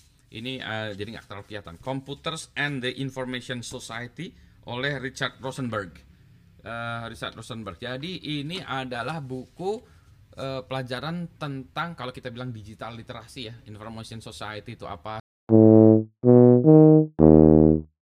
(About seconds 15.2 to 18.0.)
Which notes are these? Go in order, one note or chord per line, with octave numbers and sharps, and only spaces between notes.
A2
B2
D#3
D#2